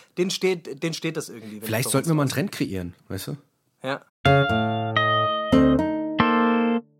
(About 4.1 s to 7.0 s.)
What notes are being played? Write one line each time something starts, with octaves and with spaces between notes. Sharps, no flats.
C#3 F5
A2
D#5
D2 C4
D#4
A#3 A4 C5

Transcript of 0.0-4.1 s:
denen steht, denen steht das irgendwie. Vielleicht sollten wir mal einen Trend kreieren, weißt du? Ja.